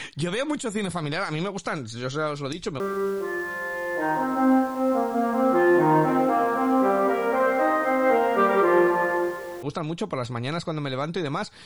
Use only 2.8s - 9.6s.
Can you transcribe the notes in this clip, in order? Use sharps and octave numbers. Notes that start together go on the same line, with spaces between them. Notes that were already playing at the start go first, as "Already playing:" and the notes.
Already playing: G3 G4
F3 F4
D#3 D#4
C4
C4
C4
A#3
A#3
C4
F3 F4
D#3 D#4
C4
A#3
C4
G3 G4
A#3 A#4
C4 C5
D#4 D#5
C4 C5
C5
A#3 A#4
G3 G4
A#4
G4
F3 F4
F3 F4